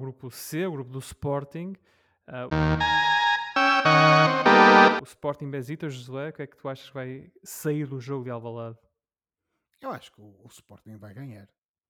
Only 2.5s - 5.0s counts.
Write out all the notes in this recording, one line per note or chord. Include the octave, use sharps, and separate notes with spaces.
D#2
G#5 A#5
C#4 G5 E6
D#3 C#4 D#5 F#5 C#6
C4
G3 A#3 B3 D#4 G4 A4